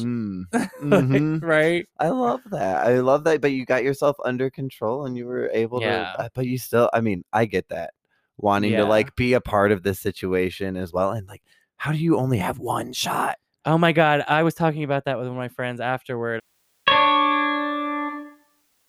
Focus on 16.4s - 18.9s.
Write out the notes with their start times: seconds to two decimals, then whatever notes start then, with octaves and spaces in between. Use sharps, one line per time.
16.88 D4 C#5